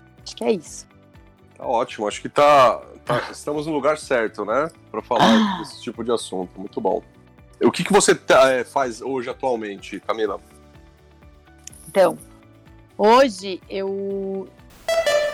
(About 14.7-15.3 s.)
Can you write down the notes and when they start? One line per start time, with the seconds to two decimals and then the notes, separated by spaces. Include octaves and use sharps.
14.89 E5
15.07 D5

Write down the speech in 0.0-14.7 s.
Acho que é isso. Tá ótimo, acho que tá, tá- estamos no lugar certo, né? Para falar desse tipo de assunto. Muito bom. O que, que você é, faz hoje atualmente, Camila? Então, hoje eu